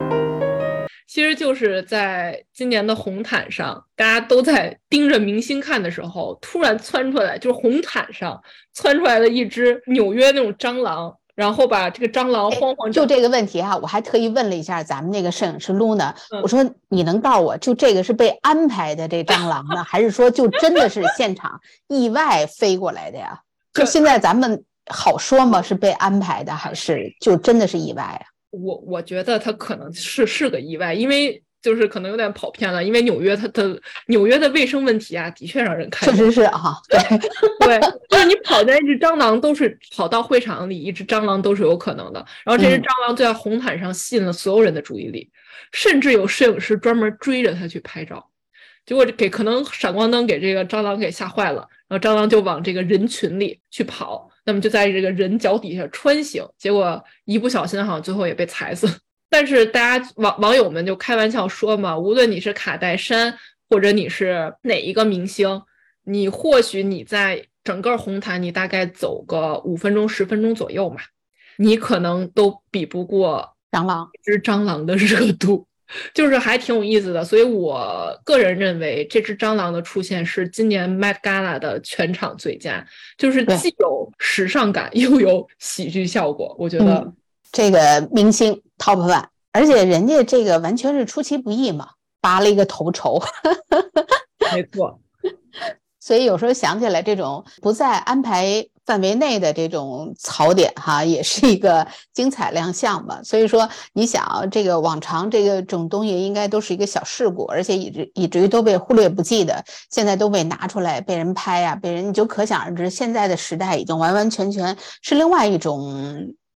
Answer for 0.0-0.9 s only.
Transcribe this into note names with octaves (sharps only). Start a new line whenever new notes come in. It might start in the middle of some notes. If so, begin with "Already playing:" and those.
Already playing: C2 C3 D#3 C5
A#4
C#5
D#5